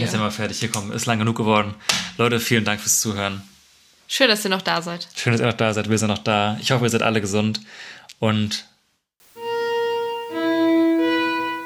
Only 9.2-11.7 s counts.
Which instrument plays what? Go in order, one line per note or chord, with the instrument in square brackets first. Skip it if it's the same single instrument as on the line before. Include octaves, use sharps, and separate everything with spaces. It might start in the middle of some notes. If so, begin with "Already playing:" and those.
[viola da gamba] A#4
E4
B4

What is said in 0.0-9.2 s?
Jetzt sind wir fertig, hier kommen, ist lang genug geworden. Leute, vielen Dank fürs Zuhören. Schön, dass ihr noch da seid. Schön, dass ihr noch da seid, wir sind noch da. Ich hoffe, ihr seid alle gesund und